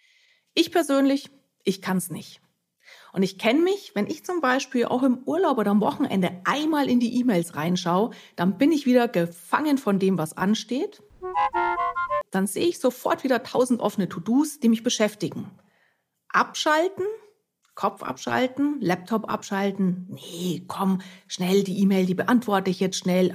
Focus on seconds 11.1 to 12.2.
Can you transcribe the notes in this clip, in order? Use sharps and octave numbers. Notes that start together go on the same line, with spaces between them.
F#4
C5 G#5 B5
F4 A5 A#5
B4 F5 C6 C#6
C6 F6
D5 B5 C6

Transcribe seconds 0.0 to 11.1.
Ich persönlich, ich kann's nicht. Und ich kenne mich, wenn ich zum Beispiel auch im Urlaub oder am Wochenende einmal in die E-Mails reinschaue, dann bin ich wieder gefangen von dem, was ansteht.